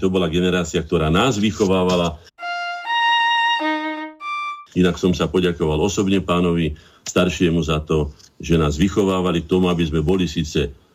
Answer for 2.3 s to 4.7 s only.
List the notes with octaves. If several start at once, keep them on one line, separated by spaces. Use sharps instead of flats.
F5
A#5
D#4
D6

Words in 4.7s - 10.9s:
Inak som sa poďakoval osobne pánovi staršiemu za to, že nás vychovávali k tomu, aby sme boli síce